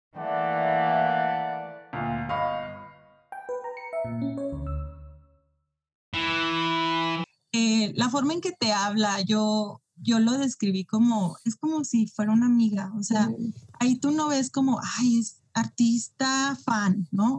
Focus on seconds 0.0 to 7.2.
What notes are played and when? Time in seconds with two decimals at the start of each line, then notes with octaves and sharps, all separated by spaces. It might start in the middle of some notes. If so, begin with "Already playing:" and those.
0.17 E3 A3 A#3 D5 F#5
1.93 D2 A#2 F5
2.29 G1 D#5 F5 B5 C#6
3.32 G5
3.49 B4
3.64 A#5
3.77 C#7
3.93 E5
4.05 A#2
4.22 C#4
4.37 C#5
4.52 D2
4.67 E6
6.14 E3